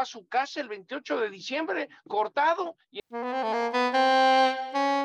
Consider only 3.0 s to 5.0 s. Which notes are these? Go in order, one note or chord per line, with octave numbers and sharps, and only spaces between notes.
A#3
B3
C4
A3
A#3
B3
C4
C#4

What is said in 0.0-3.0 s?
su casa el 28 de diciembre cortado y